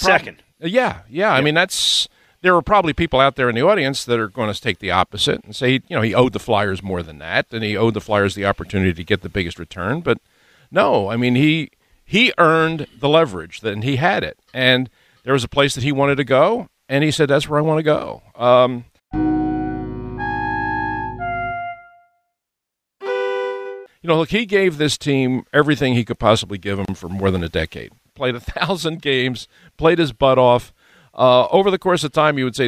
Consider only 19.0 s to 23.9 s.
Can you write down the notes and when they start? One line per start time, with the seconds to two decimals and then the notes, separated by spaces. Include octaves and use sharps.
19.13 G#1 G#2 B2 F#5
20.19 G#5 A5
21.20 F5
23.01 G4 B4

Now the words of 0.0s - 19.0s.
prob- second. Yeah, yeah, I mean, that's there are probably people out there in the audience that are going to take the opposite and say, you know, he owed the Flyers more than that, and he owed the Flyers the opportunity to get the biggest return. But no, I mean, he he earned the leverage, and he had it. And there was a place that he wanted to go, and he said, "That's where I want to go." Um,